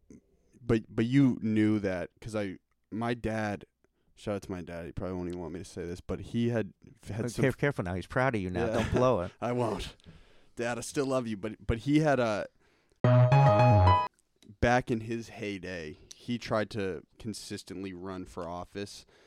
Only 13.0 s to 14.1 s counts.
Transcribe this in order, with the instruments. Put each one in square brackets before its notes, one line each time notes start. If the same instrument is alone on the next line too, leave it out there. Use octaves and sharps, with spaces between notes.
[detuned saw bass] B2 [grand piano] D#5
[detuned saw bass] C#3 [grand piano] G#5
[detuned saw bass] G#2 [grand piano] D#5
[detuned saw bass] B2 [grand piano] G#5
[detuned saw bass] G#2
F#2
[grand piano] B5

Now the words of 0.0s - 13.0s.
but but you knew that because I, my dad, shout out to my dad. He probably won't even want me to say this, but he had had But some care- careful now. He's proud of you now. Yeah. Don't blow it. I won't. Dad, I still love you, but but he had a